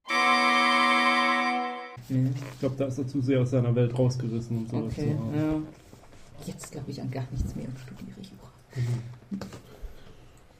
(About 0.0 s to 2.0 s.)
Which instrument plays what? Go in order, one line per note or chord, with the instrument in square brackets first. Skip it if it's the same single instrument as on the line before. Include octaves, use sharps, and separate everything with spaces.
[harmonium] B3 [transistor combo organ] E4 C#5 A#5 [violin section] C6 [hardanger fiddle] D6